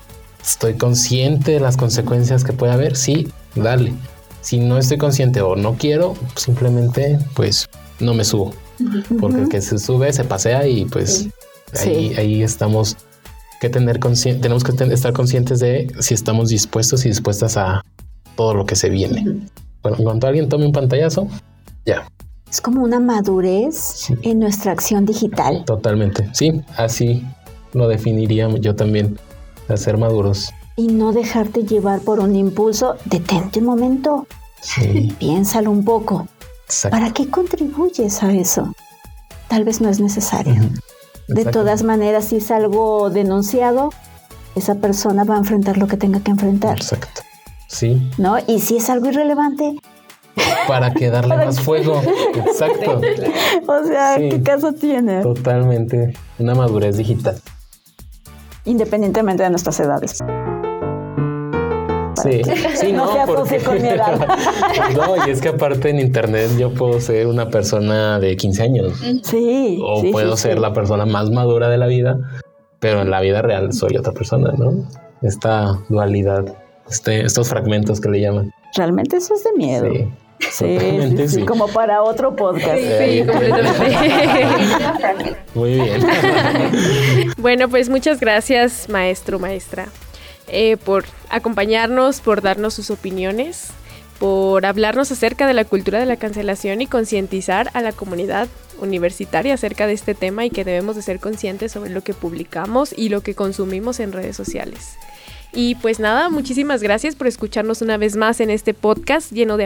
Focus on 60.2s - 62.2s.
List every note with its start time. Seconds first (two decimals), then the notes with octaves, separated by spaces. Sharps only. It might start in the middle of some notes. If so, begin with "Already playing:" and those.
Already playing: B1
60.28 A4
60.46 F3 G#4
60.63 A4
60.81 G1 A4
61.17 D3
61.53 E2 A#4
61.71 A4
61.89 E2 A4